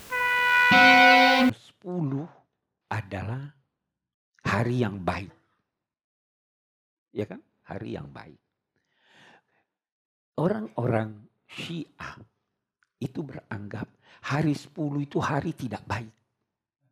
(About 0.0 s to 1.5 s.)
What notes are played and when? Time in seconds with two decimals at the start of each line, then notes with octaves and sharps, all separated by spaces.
0.12 B4
0.72 C4 F#5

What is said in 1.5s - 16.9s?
10 adalah hari yang baik. Ya kan? Hari yang baik. Orang-orang Syiah itu beranggap hari 10 itu hari tidak baik.